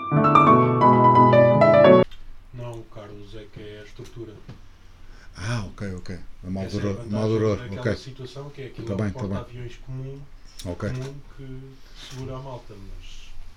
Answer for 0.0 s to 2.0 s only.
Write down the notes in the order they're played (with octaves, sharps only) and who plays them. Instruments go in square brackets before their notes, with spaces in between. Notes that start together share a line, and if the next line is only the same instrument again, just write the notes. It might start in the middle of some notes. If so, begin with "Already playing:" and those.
Already playing: [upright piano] D6
D3 A3
E6
D6
B2 A3 C#6
B2 G#3 B5
B5
B5
B2 G#3 B5
D5
D3 G#3
E5
D5
B2 F#3 A3 C#5